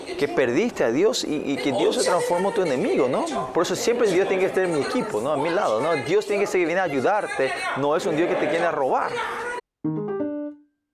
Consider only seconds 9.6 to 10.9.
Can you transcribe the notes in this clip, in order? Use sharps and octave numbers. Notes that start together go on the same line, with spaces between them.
D#3
G#3
G4
D4